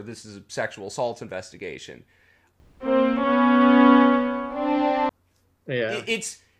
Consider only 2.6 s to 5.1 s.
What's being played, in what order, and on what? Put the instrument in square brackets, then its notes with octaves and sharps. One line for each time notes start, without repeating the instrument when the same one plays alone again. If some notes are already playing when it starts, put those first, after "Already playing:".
[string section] A#3 C4
B3 C#4
C4 D4